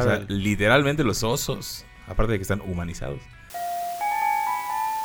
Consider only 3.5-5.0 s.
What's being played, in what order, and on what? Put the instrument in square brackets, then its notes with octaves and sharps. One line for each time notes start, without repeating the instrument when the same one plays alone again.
[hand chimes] F5
G#5
A5
G#5
B5
A5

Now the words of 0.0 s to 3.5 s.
O sea, literalmente los osos, aparte de que están humanizados,